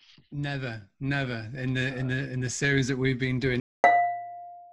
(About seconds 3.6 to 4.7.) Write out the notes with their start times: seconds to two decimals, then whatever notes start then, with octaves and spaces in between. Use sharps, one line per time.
3.84 F5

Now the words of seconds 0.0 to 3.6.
Never, never. In the in the in the series that we've been doing,